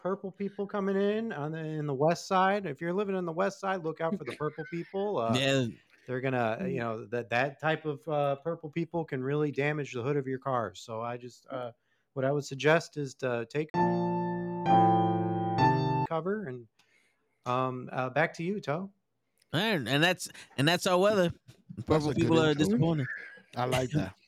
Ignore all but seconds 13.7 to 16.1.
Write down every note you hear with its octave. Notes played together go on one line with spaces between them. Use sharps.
A#2 F3 A5
A2 F3 G5
C3 D#3 A5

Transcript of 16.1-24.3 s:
cover and um uh, back to you toe and and that's and that's our weather. Purple people are intro. disappointing. I like that.